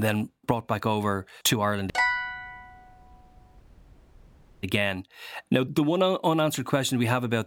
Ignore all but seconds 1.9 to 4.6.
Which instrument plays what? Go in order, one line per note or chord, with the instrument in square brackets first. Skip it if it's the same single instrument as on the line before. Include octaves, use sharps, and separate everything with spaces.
[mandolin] F#5 B5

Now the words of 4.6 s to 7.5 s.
again. Now, the one unanswered question we have about